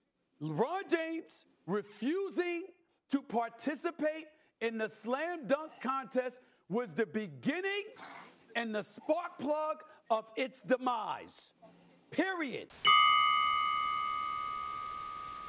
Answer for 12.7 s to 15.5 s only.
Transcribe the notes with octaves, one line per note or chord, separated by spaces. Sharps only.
D6 D#6 C7 C#7 F#7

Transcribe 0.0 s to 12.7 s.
LeBron James refusing to participate in the slam dunk contest was the beginning and the spark plug of its demise. Period.